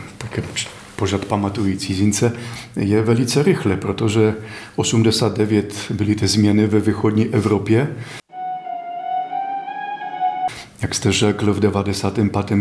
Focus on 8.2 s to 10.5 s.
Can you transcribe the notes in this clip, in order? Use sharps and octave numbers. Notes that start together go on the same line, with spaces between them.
F#5
F5
F#5
G5
G#5
F#5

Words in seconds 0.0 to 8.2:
také pořád pamatují cizince, je velice rychle, protože 89 byly ty změny ve východní Evropě.